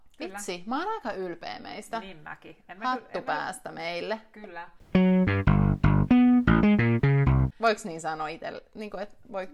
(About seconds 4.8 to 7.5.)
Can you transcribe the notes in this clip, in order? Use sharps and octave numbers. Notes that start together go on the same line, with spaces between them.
F#3
G2
G1
G1
B3
A1
G#3
A#2
C#3
C2